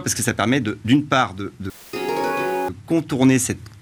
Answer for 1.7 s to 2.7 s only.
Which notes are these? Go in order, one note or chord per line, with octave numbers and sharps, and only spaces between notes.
F#3 C#4 G#4
A#4
C#5
B4
F#3 C#4